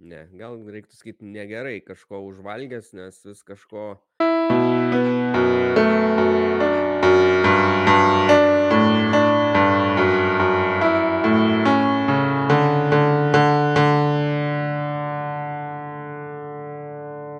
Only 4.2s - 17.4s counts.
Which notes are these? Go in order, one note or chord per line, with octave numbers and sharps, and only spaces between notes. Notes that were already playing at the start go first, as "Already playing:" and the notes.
Already playing: E4
B2
B3
F#2
A3
F#2
D4
F#2
G2
G2
D4
A2
D4
G2
F#2
F#2
E4
A2
C#4
C#3
D3
D3
D3
D3